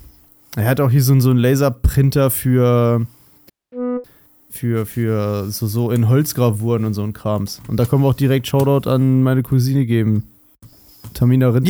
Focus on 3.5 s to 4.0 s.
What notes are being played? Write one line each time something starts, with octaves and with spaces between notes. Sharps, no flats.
B3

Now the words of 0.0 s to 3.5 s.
Er hat auch hier so, so einen Laserprinter für,